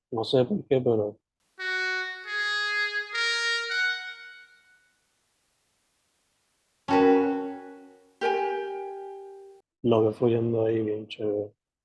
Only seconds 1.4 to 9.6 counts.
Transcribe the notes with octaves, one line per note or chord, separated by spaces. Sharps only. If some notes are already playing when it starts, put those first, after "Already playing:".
F#4
G#4
A#4
F#5
C#4 F#4 A#4 B4 G5 A5
G4 A#4 G5 G#5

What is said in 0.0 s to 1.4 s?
No sé por qué, pero